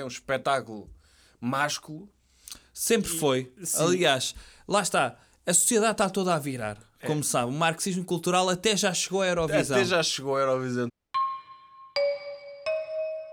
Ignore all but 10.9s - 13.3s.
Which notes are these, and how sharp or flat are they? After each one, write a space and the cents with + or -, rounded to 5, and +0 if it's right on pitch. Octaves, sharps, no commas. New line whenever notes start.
C6 +45
C#5 +40
D#5 +25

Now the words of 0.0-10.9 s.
Um espetáculo másculo. Sempre foi. sim. Aliás, lá está. A sociedade está toda a virar. Como sabe, o marxismo cultural até já chegou à Eurovisão. É. Até já chegou a Eurovisão.